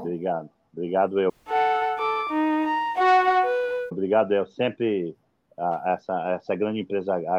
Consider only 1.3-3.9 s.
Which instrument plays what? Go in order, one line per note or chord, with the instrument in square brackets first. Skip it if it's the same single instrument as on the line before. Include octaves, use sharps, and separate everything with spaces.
[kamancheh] A4 F#5
A4 D6
D#4
A#5
F#4 F#5
B4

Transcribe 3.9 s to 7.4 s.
Obrigado, eu. Sempre essa, essa grande empresa